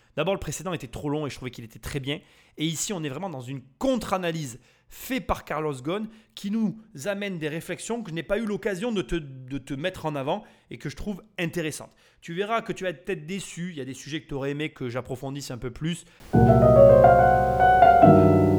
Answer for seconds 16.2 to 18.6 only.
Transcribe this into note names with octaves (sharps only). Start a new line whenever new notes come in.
C2 A#2 F#3 F#5
E5
D#5
C#5
C5
F5
F#5
F#5
F5
G2 D#3 F#3 E5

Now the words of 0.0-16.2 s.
D'abord, le précédent était trop long et je trouvais qu'il était très bien. Et ici, on est vraiment dans une contre-analyse faite par Carlos Ghosn qui nous amène des réflexions que je n'ai pas eu l'occasion de te, de te mettre en avant et que je trouve intéressantes. Tu verras que tu vas être peut-être déçu. Il y a des sujets que tu aurais aimé que j'approfondisse un peu plus.